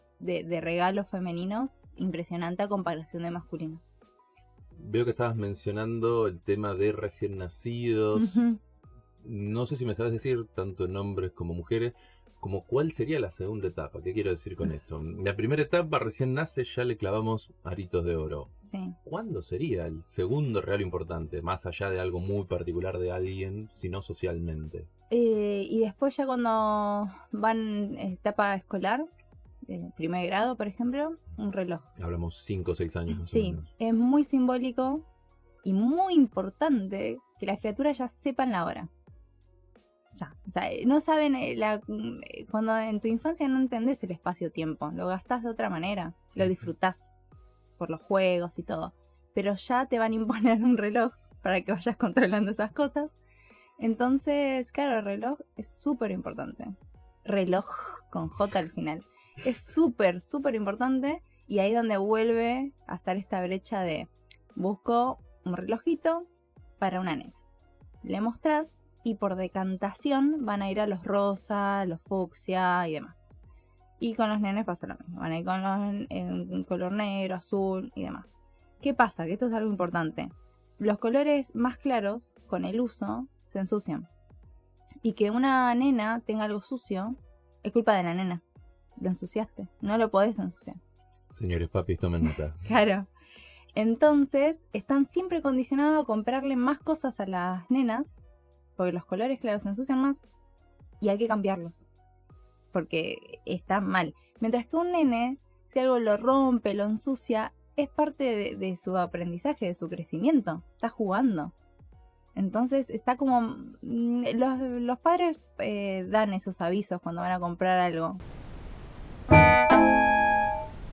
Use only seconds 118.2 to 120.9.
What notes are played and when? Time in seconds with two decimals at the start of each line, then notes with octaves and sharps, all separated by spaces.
119.31 E2 G2 D#3 B3 D#5 A5 D7
119.70 A3 C4 E4 G#5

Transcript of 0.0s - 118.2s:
de, de regalos femeninos impresionante a comparación de masculinos. Veo que estabas mencionando el tema de recién nacidos. No sé si me sabes decir, tanto en hombres como mujeres, como cuál sería la segunda etapa. ¿Qué quiero decir con esto? La primera etapa, recién nace, ya le clavamos aritos de oro. Sí. ¿Cuándo sería el segundo regalo importante? Más allá de algo muy particular de alguien, sino socialmente. Eh, y después ya cuando van etapa escolar, eh, primer grado, por ejemplo, un reloj. Hablamos 5 o 6 años. Más Sí, es muy simbólico y muy importante que las criaturas ya sepan la hora. Ya, o sea, no saben, eh, la, eh, cuando en tu infancia no entendés el espacio-tiempo, lo gastás de otra manera, lo disfrutás por los juegos y todo, pero ya te van a imponer un reloj para que vayas controlando esas cosas. Entonces, claro, el reloj es súper importante. Reloj con J al final. Es súper, súper importante y ahí donde vuelve a estar esta brecha de busco un relojito para una nena. Le mostrás y por decantación van a ir a los rosa, los fucsia y demás. Y con los nenes pasa lo mismo, van a ir con los en color negro, azul y demás. ¿Qué pasa? Que esto es algo importante. Los colores más claros, con el uso, se ensucian. Y que una nena tenga algo sucio, es culpa de la nena. Lo ensuciaste, no lo podés ensuciar. Señores papis, tomen nota. Claro. Entonces, están siempre condicionados a comprarle más cosas a las nenas, porque los colores, claro, se ensucian más, y hay que cambiarlos, porque está mal. Mientras que un nene, si algo lo rompe, lo ensucia, es parte de, su aprendizaje, de su crecimiento, está jugando. Entonces está como... mm, Los, los padres eh, dan esos avisos cuando van a comprar algo.